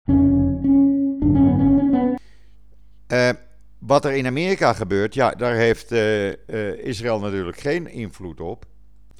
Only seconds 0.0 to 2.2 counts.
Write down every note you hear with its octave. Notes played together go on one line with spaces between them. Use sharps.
F1 F2 C#3 C#4
C#4
G#1 F#2 D3 D4
C#4
B3
C#4
C#4
B3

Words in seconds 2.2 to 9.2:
Uh, wat er in Amerika gebeurt, ja, daar heeft Israël natuurlijk geen invloed op.